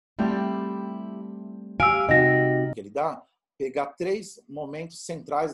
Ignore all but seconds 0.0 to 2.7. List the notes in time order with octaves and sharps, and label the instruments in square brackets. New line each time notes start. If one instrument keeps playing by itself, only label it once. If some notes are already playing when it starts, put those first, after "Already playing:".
[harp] G3 A3 C4 [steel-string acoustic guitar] E4 G4
[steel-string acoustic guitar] G4 F5 G#5 [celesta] E6 D7 [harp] F6
[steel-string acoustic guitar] C3 D#4 F#4 [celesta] D#5 A#6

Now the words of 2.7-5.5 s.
que ele dá, pegar três momentos centrais